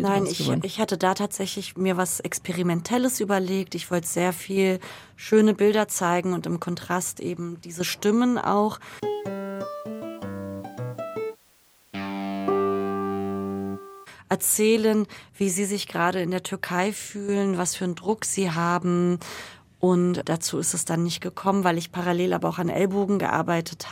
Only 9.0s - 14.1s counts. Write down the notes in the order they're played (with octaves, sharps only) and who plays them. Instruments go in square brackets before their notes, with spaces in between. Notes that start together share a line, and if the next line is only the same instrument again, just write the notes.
[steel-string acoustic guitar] G#4
G3
D5
A3
E4
G2
G5
B2
E5
A4
[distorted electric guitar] G2
[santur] G4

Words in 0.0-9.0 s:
Nein, ich, ich hatte da tatsächlich mir was Experimentelles überlegt. Ich wollte sehr viel schöne Bilder zeigen und im Kontrast eben diese Stimmen auch